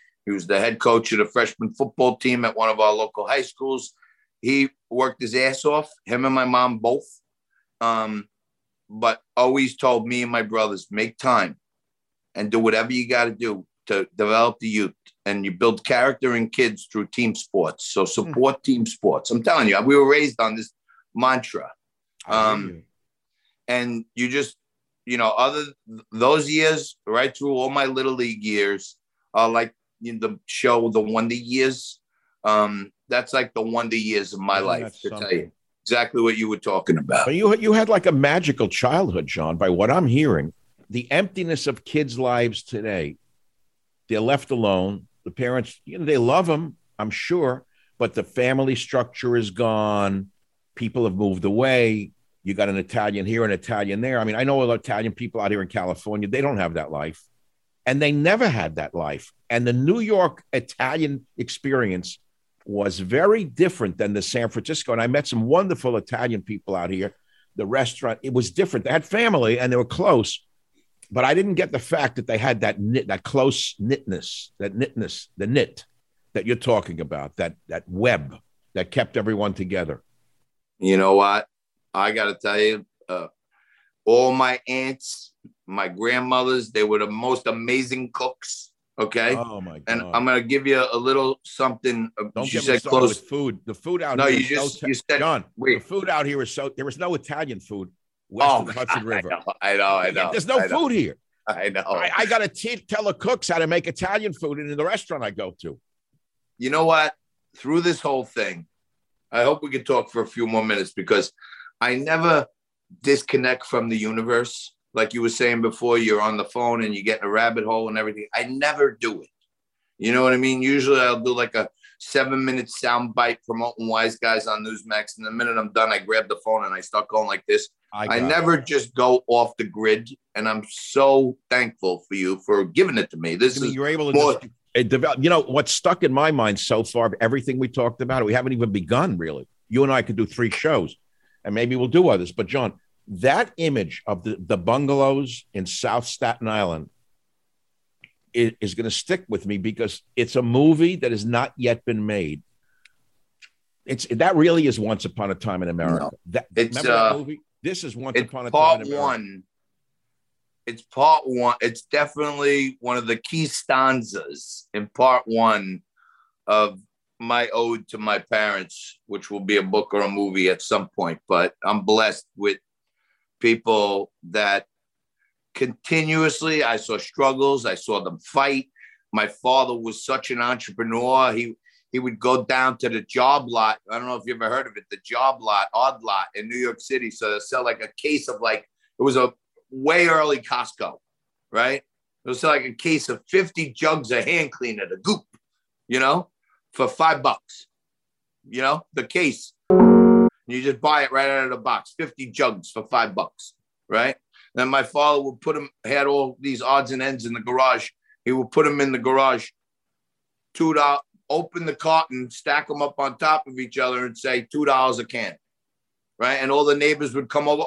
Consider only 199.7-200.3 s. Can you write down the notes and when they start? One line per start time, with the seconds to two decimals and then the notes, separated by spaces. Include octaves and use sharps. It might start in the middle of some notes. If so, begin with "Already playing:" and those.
Already playing: F#3 G#3
199.79 A#3